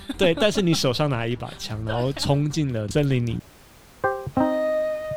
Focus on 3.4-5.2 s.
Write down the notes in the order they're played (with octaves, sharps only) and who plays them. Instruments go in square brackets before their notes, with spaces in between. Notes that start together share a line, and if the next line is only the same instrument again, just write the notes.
[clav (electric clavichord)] G4 C5
[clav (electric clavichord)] C4 D#4 [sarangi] D#5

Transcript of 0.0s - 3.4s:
对，但是你手上拿一把枪，然后冲进了森林里面。